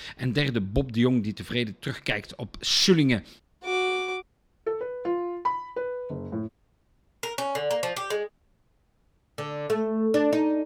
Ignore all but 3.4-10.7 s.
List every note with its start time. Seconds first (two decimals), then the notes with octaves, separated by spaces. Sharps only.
3.64 F#4 D6
4.66 A4
4.81 B4
5.05 F4
5.45 B5
5.76 B4
6.10 F#1
6.32 A2
7.23 A#4
7.38 C#4
7.55 D3
7.71 A#3
7.83 F3
7.96 G4
8.10 G#3
9.38 D3
9.70 A3
10.14 D4
10.33 D#4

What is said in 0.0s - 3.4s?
En derde Bob de Jong die tevreden terugkijkt op Sullingen